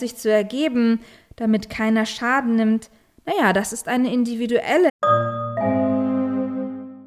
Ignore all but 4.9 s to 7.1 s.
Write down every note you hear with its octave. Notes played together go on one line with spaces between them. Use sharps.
A#2 D5 D#6
G#2 G#3 C4 E5 G#5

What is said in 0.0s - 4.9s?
sich zu ergeben, damit keiner Schaden nimmt, naja, das ist eine individuelle